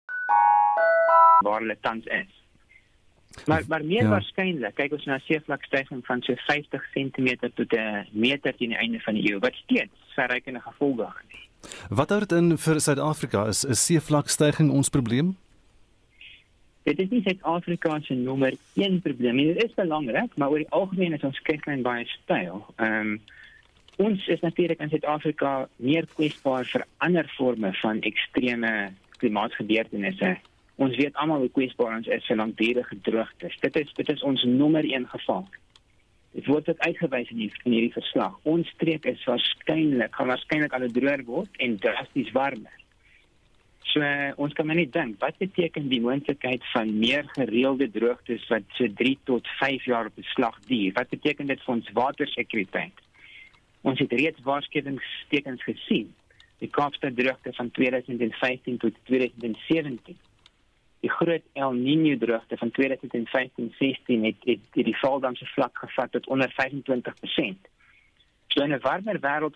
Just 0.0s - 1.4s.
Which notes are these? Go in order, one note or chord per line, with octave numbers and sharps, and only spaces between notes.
F#6
G#5 A#5 C6 C#6
E5 F#6
G5 B5 E6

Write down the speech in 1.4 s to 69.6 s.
waar hulle tans is. Maar maar meer ja. waarskynlik, kyk ons na 'n seevlakstyging van so 50 cm tot 'n meter teen die einde van die eeu, wat steeds verrykende gevolge het. Wat hou dit in vir Suid-Afrika? Is 'n seevlakstyging ons probleem? Dit is nie Suid-Afrika se nommer 1 probleem nie. Dit is belangrik, maar oor die algemeen is ons kyklyn baie styl. Ehm um, ons is natuurlik in Suid-Afrika meer kwesbaar vir ander forme van ekstreme klimaatsgebeurtenisse. Ons weet almal hoe kwesbaar ons is vir langdurige droogtes. Dit is dit is ons nommer 1 geval. Dit word dit uitgewys in hierdie, in hierdie verslag. Ons streek is waarskynlik gaan waarskynlik al droër word en drasties warmer. So ons kan maar net dink, wat beteken die moontlikheid van meer gereelde droogtes wat so 3 tot 5 jaar op beslag duur? Wat beteken dit vir ons watersekuriteit? Ons het reeds waarskuwingstekens gesien. Die Kaapstad droogte van 2015 tot 2017 die groot El Niño droogte van 2015-16 het, het, het die valdamse vlak gevat tot onder 25%. So in 'n warmer wêreld